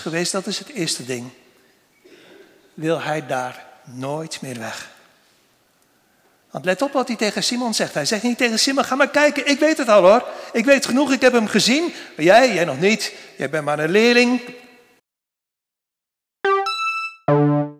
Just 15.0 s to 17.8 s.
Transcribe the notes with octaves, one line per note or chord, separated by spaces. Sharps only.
G4
E6
D3